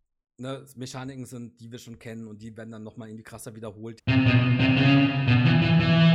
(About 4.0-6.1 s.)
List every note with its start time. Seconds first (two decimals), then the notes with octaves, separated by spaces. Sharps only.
4.08 C3
4.26 B2
4.60 C3
4.77 C#3
5.28 B2
5.46 E3
5.62 E3
5.80 E3